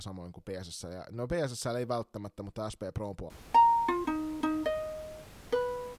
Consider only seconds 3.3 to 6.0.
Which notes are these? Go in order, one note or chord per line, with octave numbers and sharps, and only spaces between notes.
A#5
F4
D#4
D#4
D#5
B4